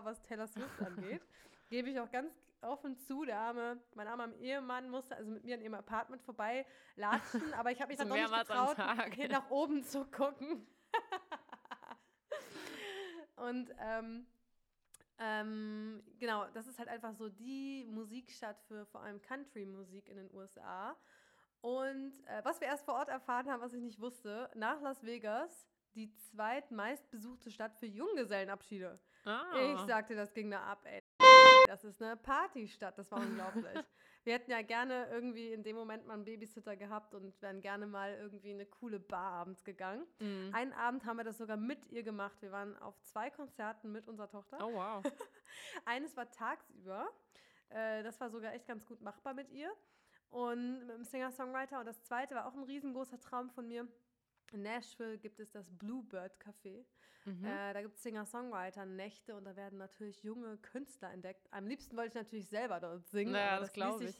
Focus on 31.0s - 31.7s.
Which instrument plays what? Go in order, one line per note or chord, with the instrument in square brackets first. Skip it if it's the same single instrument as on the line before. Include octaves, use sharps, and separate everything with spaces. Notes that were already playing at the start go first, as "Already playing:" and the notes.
[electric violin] C5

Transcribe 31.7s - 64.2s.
Das ist eine Partystadt. Das war unglaublich. Wir hätten ja gerne irgendwie in dem Moment mal einen Babysitter gehabt und wären gerne mal irgendwie in eine coole Bar abends gegangen. Mhm. Einen Abend haben wir das sogar mit ihr gemacht. Wir waren auf zwei Konzerten mit unserer Tochter. Oh, wow. Eines war tagsüber. Äh, das war sogar echt ganz gut machbar mit ihr. Und mit dem Singer-Songwriter. Und das zweite war auch ein riesengroßer Traum von mir. In Nashville gibt es das Bluebird Café. Mhm. Äh, da gibt es Singer-Songwriter-Nächte und da werden natürlich junge Künstler entdeckt. Am liebsten wollte ich natürlich selber dort singen, Naja, aber das das, ließ sich ich.